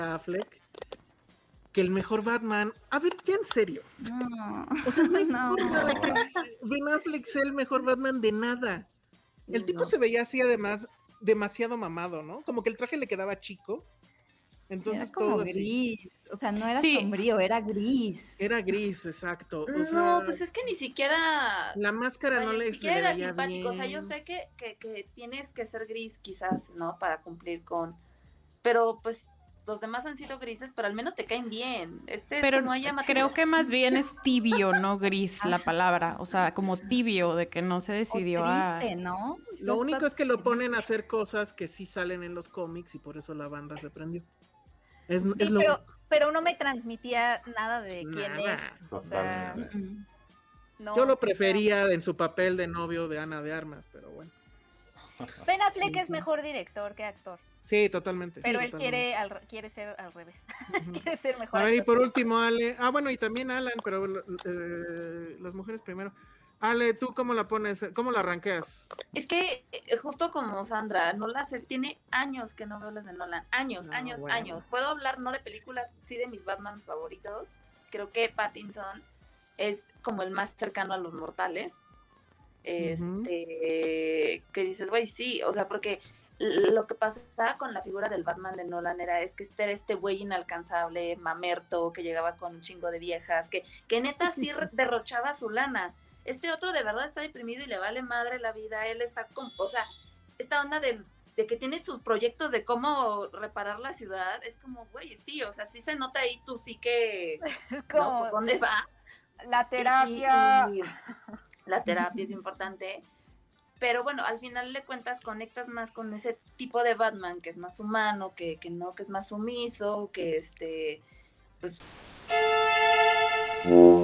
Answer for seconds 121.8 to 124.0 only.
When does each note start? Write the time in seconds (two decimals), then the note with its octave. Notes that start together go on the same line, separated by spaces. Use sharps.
122.29 A4 F5
123.66 F2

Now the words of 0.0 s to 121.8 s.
a Affleck, que el mejor Batman. A ver, ya en serio. No, O sea, no No. forma de que Ben Affleck sea el mejor Batman de nada. El tipo se veía así, además, demasiado mamado, ¿no? Como que el traje le quedaba chico. Entonces era como todo así. gris, o sea, no era Sí. sombrío, era gris. Era gris, exacto. O No, sea, pues es que ni siquiera. la máscara vaya, no le, ni siquiera era simpático. O sea, yo sé que, que, que tienes que ser gris, quizás, ¿no? Para cumplir con. Pero pues los demás han sido grises, pero al menos te caen bien. Este es Pero como llama creo que más bien es tibio, no gris la palabra. O sea, como tibio, de que no se O decidió a... triste, ¿no? O Lo único es que lo ponen a hacer cosas que sí salen en los cómics y por eso la banda se prendió. Es, Sí, es lo pero, pero no me transmitía nada de quién Nada. es. O sea, Totalmente. Mm. no, Yo lo sí, prefería en su papel de novio de Ana de Armas, pero bueno. no. Ben Affleck es mejor director que actor, Sí, totalmente. pero sí, él totalmente. quiere, al, quiere ser al revés. Quiere ser mejor. A ver, y por último, Ale. Ah, bueno, y también Alan, pero eh, las mujeres primero. Ale, ¿tú cómo la pones? ¿Cómo la ranqueas? Es que eh, justo como Sandra, no la sé, tiene años que no veo las de Nolan, años, No, años, bueno. años. Puedo hablar no de películas, sí de mis Batman favoritos. Creo que Pattinson es como el más cercano a los mortales. Este, que dices, güey, sí, o sea, porque lo que pasaba con la figura del Batman de Nolan era es que este era este güey inalcanzable, mamerto, que llegaba con un chingo de viejas, que, que neta sí derrochaba su lana. Este otro de verdad está deprimido y le vale madre la vida, él está con, o sea, esta onda de, de que tiene sus proyectos de cómo reparar la ciudad, es como, güey, sí, o sea, sí se nota ahí tú sí que, ¿no? ¿Dónde va? La terapia. la terapia es importante. Pero bueno, al final le cuentas, conectas más con ese tipo de Batman que es más humano, que, que no, que es más sumiso, que este, pues